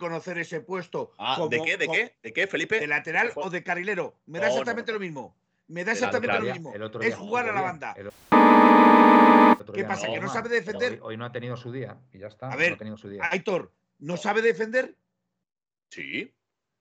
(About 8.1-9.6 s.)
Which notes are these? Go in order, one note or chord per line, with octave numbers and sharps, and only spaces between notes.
G#3 A#3 B3 D4 D#4 A4